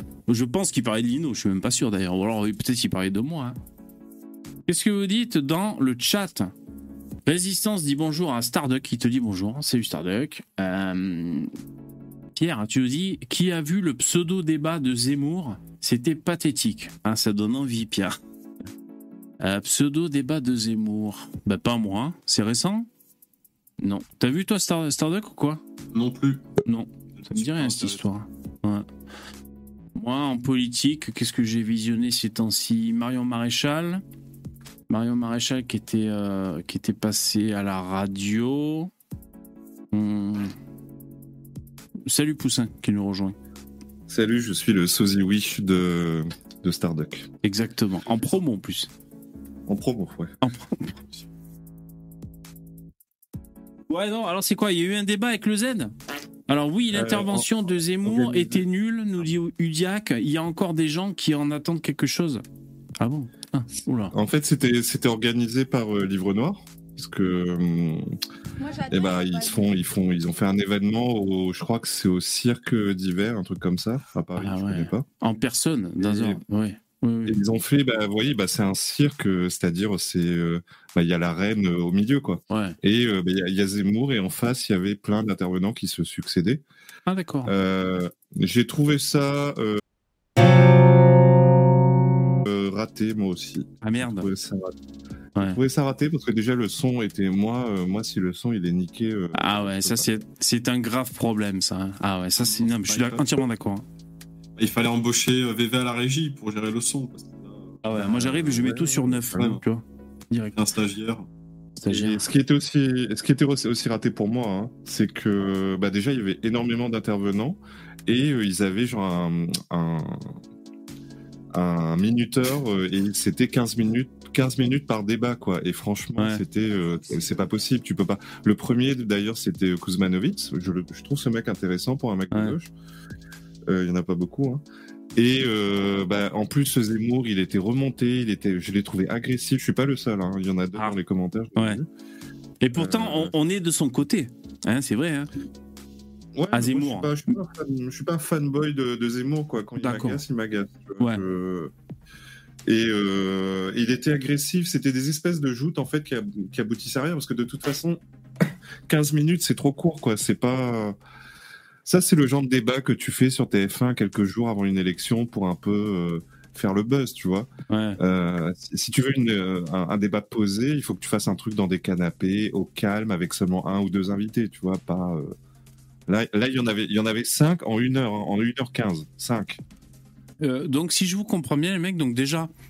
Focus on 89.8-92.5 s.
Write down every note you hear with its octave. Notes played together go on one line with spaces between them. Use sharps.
C3 F3 F#3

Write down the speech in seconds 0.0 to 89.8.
Je pense qu'il parlait de Lino, je suis même pas sûr d'ailleurs. Ou alors peut-être qu'il parlait de moi. Hein. Qu'est-ce que vous dites dans le chat? Résistance dit bonjour à Starduck qui te dit bonjour. Salut Starduck. Euh, Pierre, tu dis qui a vu le pseudo-débat de Zemmour? C'était pathétique. Ah, ça donne envie, Pierre. Euh, pseudo-débat de Zemmour. Bah, pas moi. C'est récent? Non. T'as vu, toi, Star Starduck ou quoi? Non plus. Non. Ça me dit rien, cette histoire. Moi, en politique, qu'est-ce que j'ai visionné ces temps-ci? Marion Maréchal. Marion Maréchal qui était, euh, qui était passé à la radio. Hum. Salut Poussin qui nous rejoint. Salut, je suis le sosie Wish de, de Starduck. Exactement. En promo en plus. En promo, ouais. En promo. Ouais, non, alors c'est quoi? Il y a eu un débat avec le Z alors oui, euh, l'intervention de Zemmour était nulle, nous dit Udiac. Il y a encore des gens qui en attendent quelque chose. Ah bon? Ah, En fait, c'était organisé par euh, Livre Noir parce que eh ben, ils font ils font ils ont fait un événement au je crois que c'est au cirque d'hiver un truc comme ça à Paris ah, je connais pas en personne dans un ouais. ils ont fait, bah, vous voyez, bah, c'est un cirque, c'est-à-dire c'est, euh, bah, il y a la reine euh, au milieu, quoi. Ouais. Et bah, il y, a Zemmour et en face il y avait plein d'intervenants qui se succédaient. Ah d'accord. Euh, j'ai trouvé ça